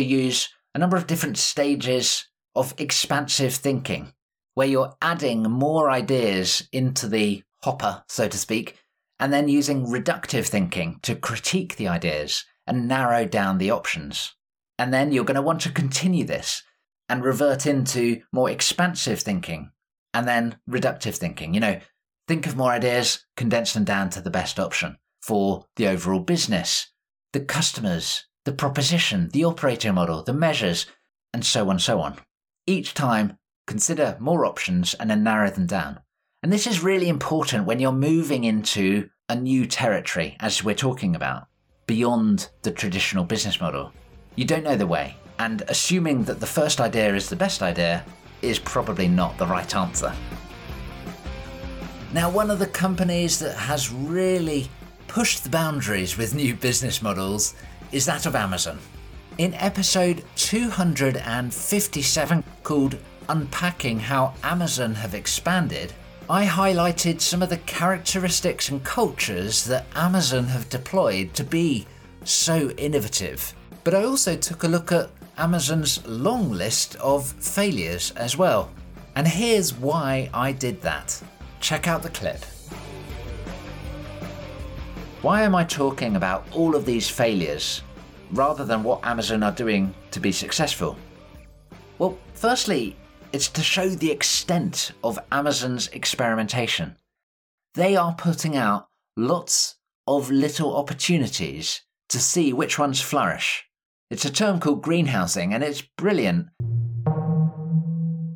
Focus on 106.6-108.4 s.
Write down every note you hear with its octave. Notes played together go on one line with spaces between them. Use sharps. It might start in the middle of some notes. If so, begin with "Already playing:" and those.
Already playing: A#2
D#3
E3
D#3
E3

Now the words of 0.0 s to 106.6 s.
use a number of different stages of expansive thinking, where you're adding more ideas into the hopper, so to speak, and then using reductive thinking to critique the ideas and narrow down the options. And then you're going to want to continue this and revert into more expansive thinking and then reductive thinking. You know, think of more ideas, condense them down to the best option for the overall business, the customers, the proposition, the operating model, the measures, and so on so on. Each time, consider more options and then narrow them down. And this is really important when you're moving into a new territory, as we're talking about, beyond the traditional business model. You don't know the way, and assuming that the first idea is the best idea is probably not the right answer. Now, one of the companies that has really pushed the boundaries with new business models is that of Amazon. In episode 257, called Unpacking How Amazon Have Expanded, I highlighted some of the characteristics and cultures that Amazon have deployed to be so innovative but I also took a look at Amazon's long list of failures as well. And here's why I did that. Check out the clip. Why am I talking about all of these failures rather than what Amazon are doing to be successful? Well, firstly, it's to show the extent of Amazon's experimentation. They are putting out lots of little opportunities to see which ones flourish. It's a term called greenhousing, and it's brilliant